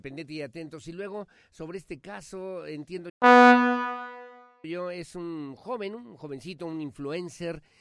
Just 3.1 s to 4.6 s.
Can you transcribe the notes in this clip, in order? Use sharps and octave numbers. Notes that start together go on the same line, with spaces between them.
B3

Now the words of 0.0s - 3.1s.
pendiente y atentos. Y luego, sobre este caso, entiendo